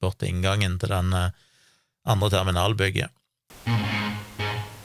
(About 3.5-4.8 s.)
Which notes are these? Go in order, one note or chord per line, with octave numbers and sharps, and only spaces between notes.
A#2
G#2
F#2
G#2
G#2